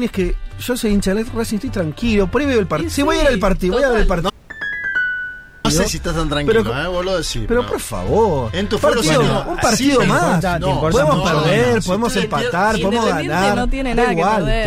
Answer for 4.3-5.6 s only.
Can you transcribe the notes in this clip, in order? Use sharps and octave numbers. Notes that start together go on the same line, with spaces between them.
A6
G#6
B6
G6
F#6